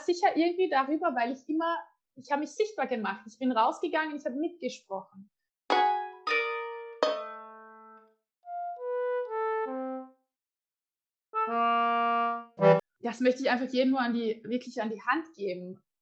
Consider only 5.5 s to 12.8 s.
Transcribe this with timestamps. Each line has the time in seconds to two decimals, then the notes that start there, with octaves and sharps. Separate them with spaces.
5.70 F#4 G#4 G#5 B5
6.27 A#4 D5 D#6
7.03 A3 D#5
8.46 F5
8.78 B4
9.28 A4
9.67 C4
11.35 A4
11.49 A#3
12.60 E3 G3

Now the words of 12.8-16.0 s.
das möchte ich einfach jedem nur an die, wirklich an die Hand geben.